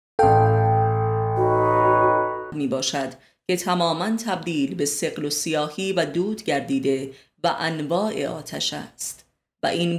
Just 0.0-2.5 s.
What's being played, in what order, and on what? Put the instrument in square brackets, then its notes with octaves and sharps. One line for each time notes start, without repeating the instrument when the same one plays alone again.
[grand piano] A1 F5 [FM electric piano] A4 G5
[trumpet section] D#4 B4 C#5 [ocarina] F#4